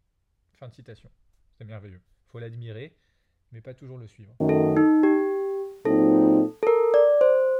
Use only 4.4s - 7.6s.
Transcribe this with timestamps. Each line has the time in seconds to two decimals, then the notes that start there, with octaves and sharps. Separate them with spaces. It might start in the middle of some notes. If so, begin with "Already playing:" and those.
Already playing: F#2 D#3 A3
4.49 A4
4.77 D#4
5.03 G4
5.85 A#2 F#3 C4 D#4 A4
6.63 A4
6.67 A#4
6.94 D5
7.21 C5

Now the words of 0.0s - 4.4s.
Fin de citation. C'est merveilleux. Il faut l'admirer, mais pas toujours le suivre.